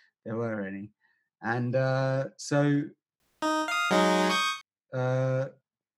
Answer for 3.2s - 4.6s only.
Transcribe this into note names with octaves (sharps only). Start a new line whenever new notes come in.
D#4
F5 D#6
F#3 G#3 D#4
C#6 D#6 G6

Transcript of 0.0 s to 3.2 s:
there were any. And uh, so